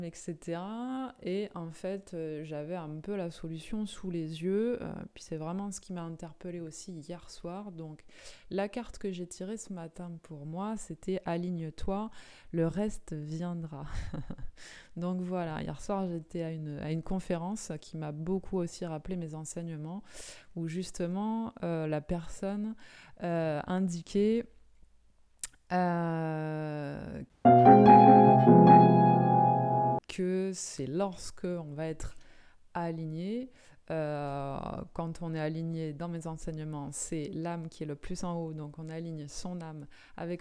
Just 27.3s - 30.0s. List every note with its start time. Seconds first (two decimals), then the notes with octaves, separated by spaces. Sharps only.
27.45 B2 F5
27.65 G#3 C4 G5
27.86 B2 G#5
28.06 G#3 C4
28.26 C3
28.47 F3 G#3 B3
28.67 C3 G#5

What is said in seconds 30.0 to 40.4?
que c'est lorsque on va être aligné, quand on est aligné dans mes enseignements, c'est l'âme qui est le plus en haut, donc on aligne son âme avec